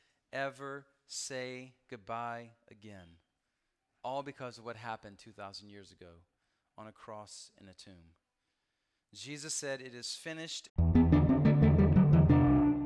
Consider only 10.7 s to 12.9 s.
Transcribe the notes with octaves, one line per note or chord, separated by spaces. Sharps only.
E2
E2 B3
D3 D4
D3 C4
D3 A3
E2 A3
D3 G3
D3 F#3
E2 E3
C3 D4
C2